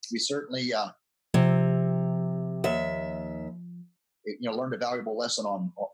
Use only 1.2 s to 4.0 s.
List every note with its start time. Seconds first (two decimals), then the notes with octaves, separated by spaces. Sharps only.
1.34 C3 F3
2.64 D#2 E5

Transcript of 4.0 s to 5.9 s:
you know, learned a valuable lesson on